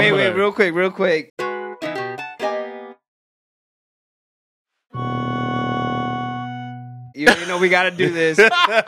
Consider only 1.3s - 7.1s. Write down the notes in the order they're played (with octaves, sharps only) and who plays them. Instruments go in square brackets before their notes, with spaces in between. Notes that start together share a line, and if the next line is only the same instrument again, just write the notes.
[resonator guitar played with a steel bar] G#3 F#4 B4
E3 B3 D#4 E4
B2 G4
F#5 A5
A#3 B3 G4 D#5 G#5
[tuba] D#1 [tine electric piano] B2 [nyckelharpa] B3 F#5 [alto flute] C#6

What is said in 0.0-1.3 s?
Wait, wait, gonna- real quick, real quick.